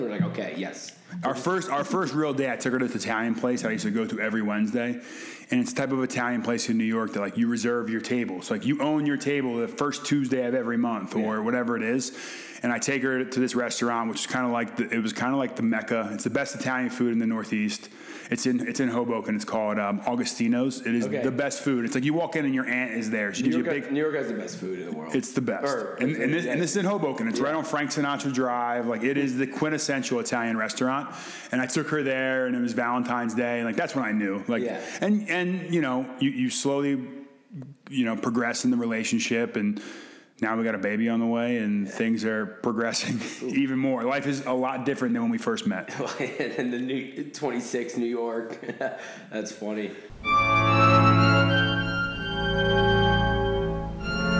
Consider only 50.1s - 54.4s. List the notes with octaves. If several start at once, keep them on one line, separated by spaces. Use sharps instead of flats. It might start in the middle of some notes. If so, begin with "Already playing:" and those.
A2 F3 A3 C#4 D6
E6
F6
G6
F6
A1 A2 E3 G3 C#4 G6
C#2 C#3 F3 A3 F6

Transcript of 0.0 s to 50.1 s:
We're like, okay, yes. Our first, our first real day, I took her to this Italian place I used to go to every Wednesday, and it's the type of Italian place in New York that like you reserve your table. So like you own your table the first Tuesday of every month or Yeah. whatever it is. And I take her to this restaurant, which is kind of like the, it was kind of like the mecca. It's the best Italian food in the Northeast. It's in it's in Hoboken. It's called um, Augustino's. It is Okay. the best food. It's like you walk in and your aunt is there. She New gives you York, a has, big. New York has the best food in the world. It's the best. Or- and, and, this, and this is in Hoboken. It's right on Frank Sinatra Drive. Like it is the quintessential Italian restaurant. And I took her there and it was Valentine's Day. And like that's when I knew. Like Yeah. and and you know, you, you slowly you know, progress in the relationship and now we got a baby on the way and things are progressing even more. Life is a lot different than when we first met. and the new 26 New York. That's funny.